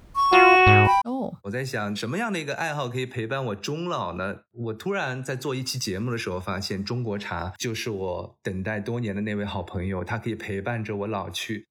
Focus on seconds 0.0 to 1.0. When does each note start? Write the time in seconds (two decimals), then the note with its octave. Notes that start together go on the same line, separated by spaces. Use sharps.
0.15 C#6
0.33 F4 F#4
0.67 G#2
0.85 G5 B5